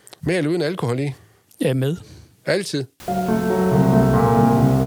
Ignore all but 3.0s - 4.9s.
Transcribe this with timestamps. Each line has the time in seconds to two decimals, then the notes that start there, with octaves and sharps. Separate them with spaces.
3.08 F#3 F5
3.28 A3
3.50 F#3
3.71 C2
3.93 A3
4.14 A#2
4.35 C2
4.56 C2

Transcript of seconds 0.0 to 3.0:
Med eller uden alkohol i? Ja, med. Altid?